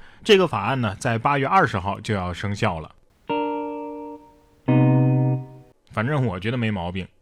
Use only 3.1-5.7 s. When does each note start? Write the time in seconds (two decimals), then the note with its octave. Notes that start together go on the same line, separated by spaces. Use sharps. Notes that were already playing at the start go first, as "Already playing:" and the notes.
3.30 D4 A#4
4.68 C3 B3 D#4